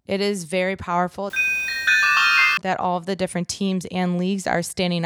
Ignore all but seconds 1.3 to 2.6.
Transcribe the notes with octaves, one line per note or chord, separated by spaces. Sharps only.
G6 D#7
A#6
F#6 G6 A6 D#7
D6 F#6 A6 E7
C#6 D#6 F6
C#6 D#6 G6 C7